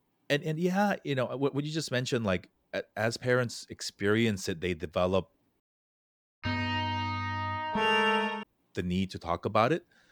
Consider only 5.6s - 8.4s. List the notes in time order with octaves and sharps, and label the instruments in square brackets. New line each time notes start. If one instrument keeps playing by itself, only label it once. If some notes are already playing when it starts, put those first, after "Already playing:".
[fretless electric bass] G2 B3 [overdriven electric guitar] D#4
[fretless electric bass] G#3 [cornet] A3 [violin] A#4 F7